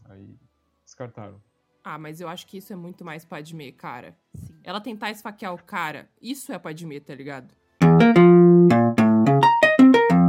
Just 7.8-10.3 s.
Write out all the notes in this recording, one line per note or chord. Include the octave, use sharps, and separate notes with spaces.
E2
A#3
F3
A#2
A2
C#3
A#5
D#5
C4
A#4
F2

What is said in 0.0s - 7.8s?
Aí descartaram. Ah, mas eu acho que isso é muito mais Padmé, cara. Sim. Ela tentar esfaquear o cara, isso é Padmé, tá ligado?